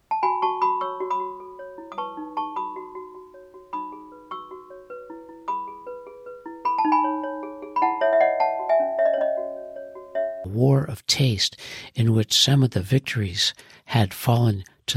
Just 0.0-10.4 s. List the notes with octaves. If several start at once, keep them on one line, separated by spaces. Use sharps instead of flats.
A5
F#4 G#5 B5
F#4 A5 C#6
F#4 B5 D#6
C#5 C#6 E6
F#4
B5 D#6
F#4
A4
C#5
E4
D#6
B4 A5 C#6
D#4
G#4 A5 C#6
F#4 B5 D#6
F#4
F#4
F#4
C#5
F#4
D#4 B5 D#6
G#4
B4
F#4 C#6 E6
F#4
C#5
B4
E4
E4
G#4 B5 D#6
G#4
B4
G#4
B4
E4
A4 B5
A5
D#4
G#5 B5
C#5
C#5
G#4
G#4
B5
E4 F#5 A5
A4 C#5 E5
E5
C#5 D#5 F#5
C#5 F#5 A5
F#4
E5 G#5
C#4
C#5 E5
D#5
C#5
C#4 D#5
F#4
C#5
C#5
F#4
C#4 C#5 E5